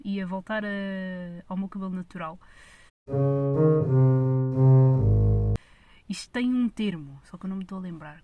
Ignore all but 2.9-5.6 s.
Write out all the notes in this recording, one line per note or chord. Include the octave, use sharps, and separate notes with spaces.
C#3
D#3
C3
C3
G#1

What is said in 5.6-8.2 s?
Isto tem um termo, só que eu não me estou a lembrar.